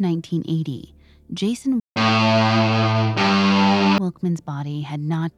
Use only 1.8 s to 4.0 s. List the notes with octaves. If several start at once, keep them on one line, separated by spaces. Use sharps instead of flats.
A2
G2